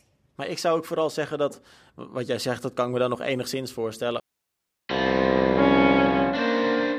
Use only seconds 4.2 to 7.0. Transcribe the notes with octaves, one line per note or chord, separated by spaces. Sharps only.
C2 F3 B3
C#4
A#3 D4 C5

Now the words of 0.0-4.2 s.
Maar ik zou ook vooral zeggen dat, wat jij zegt, dat kan ik me dan nog enigszins voorstellen.